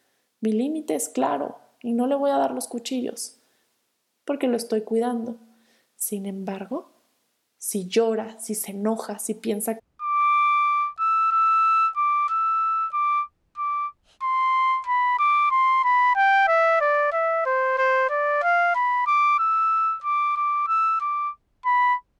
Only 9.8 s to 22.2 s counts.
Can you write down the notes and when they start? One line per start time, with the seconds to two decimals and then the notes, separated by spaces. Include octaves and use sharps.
10.02 D6
10.99 E6
11.32 E6
11.97 D6
12.29 E6
12.94 D6
13.58 D6
14.23 C6
14.87 B5
15.19 D6
15.51 C6
15.84 B5
16.16 G5
16.48 E5
16.81 D5
17.13 E5
17.46 C5
17.78 C5
18.10 D5
18.43 F5
18.75 B5
19.07 D6
19.39 E6
20.04 D6
20.36 D6
20.68 E6
21.01 D6
21.66 B5